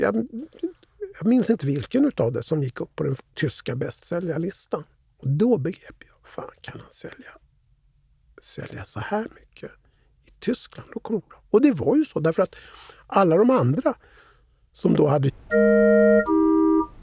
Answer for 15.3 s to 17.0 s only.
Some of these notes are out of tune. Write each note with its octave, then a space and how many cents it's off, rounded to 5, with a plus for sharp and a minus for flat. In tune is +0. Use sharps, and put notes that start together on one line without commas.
G#3 +0 A#4 +0 D#5 +0
D#4 +45 G4 +20